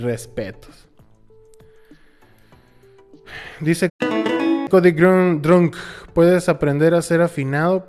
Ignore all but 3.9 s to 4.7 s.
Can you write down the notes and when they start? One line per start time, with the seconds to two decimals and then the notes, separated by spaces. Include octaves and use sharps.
4.01 B3 D#4
4.11 A3 E4
4.26 A3 B3 E4
4.40 C#4 E4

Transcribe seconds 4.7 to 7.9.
Cody Drunk, puedes aprender a ser afinado,